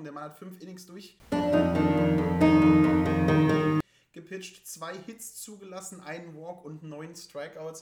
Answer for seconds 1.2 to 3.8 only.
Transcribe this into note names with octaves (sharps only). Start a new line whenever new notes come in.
F2 D4
F2 D#4
D#3 D4
F2
F2
D#3 D#4
F2
F2
D#3
D#3
D#3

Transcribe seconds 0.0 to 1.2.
Der Mann hat fünf Innings